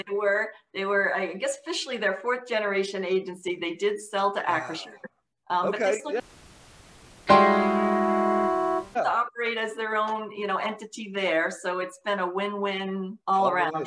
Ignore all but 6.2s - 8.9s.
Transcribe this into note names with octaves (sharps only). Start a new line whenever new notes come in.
G3 G#3 E4 F#4 G5 C6